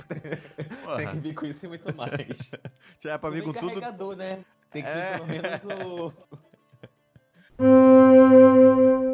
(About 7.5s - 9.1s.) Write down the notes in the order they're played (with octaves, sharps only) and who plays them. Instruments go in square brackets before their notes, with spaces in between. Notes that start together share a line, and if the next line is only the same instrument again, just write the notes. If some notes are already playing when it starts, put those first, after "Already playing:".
[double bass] C4